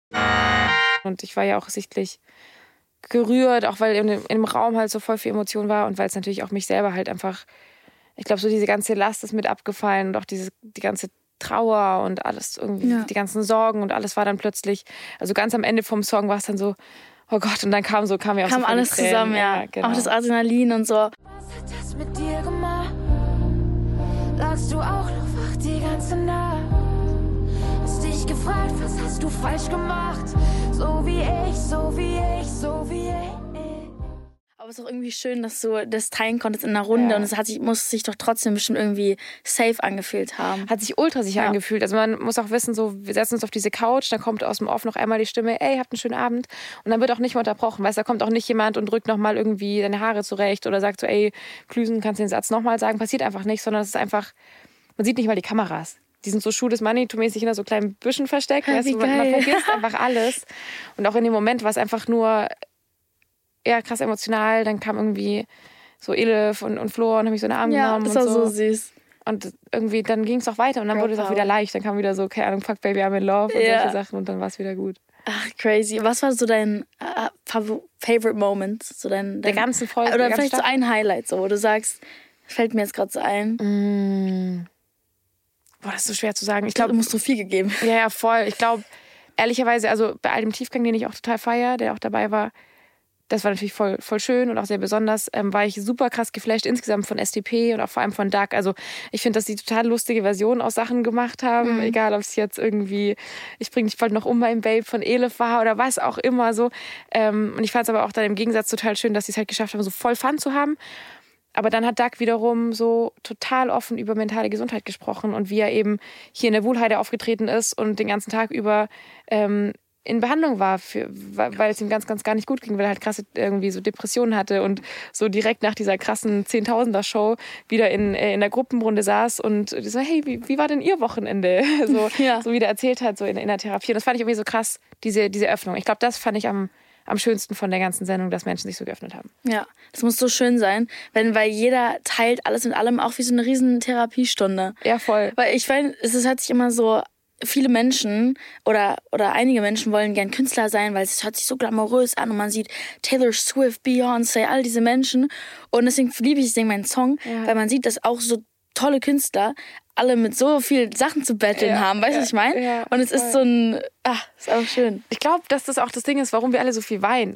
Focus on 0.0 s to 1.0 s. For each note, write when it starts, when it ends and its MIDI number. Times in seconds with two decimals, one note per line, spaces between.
0.13 0.66 39
0.13 0.66 44
0.13 0.66 58
0.13 0.66 78
0.13 0.66 94
0.67 0.95 70
0.67 0.95 79
0.67 0.95 82
0.67 0.95 84